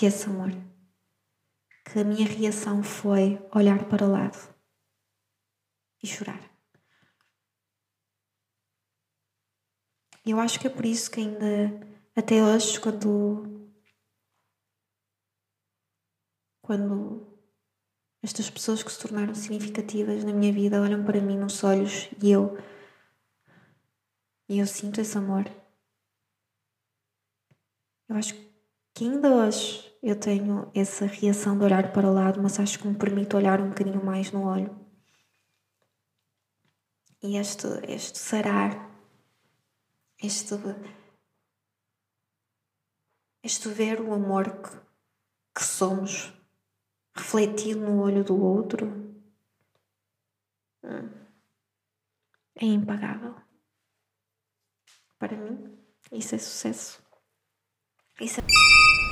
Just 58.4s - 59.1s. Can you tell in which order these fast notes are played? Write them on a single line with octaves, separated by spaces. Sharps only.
D7 E7 D#6